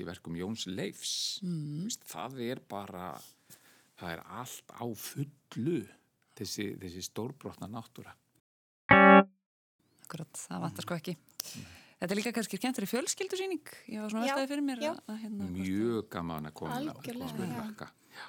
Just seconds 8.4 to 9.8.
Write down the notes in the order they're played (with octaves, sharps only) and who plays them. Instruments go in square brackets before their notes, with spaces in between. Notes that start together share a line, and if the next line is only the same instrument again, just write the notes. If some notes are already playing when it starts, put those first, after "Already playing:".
[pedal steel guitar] G3 C#4